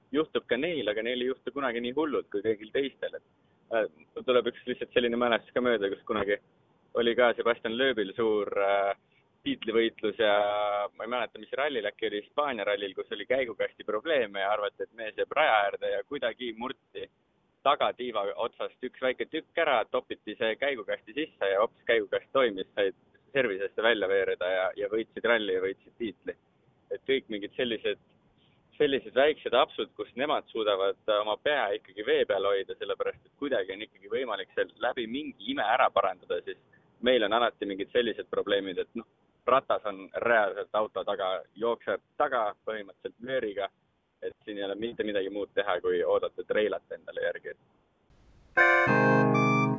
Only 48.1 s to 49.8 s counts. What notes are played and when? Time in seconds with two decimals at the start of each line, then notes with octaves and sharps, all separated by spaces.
48.57 F4 C5 D5 F#5
48.87 C3 D#3 G#3 C5
49.34 D6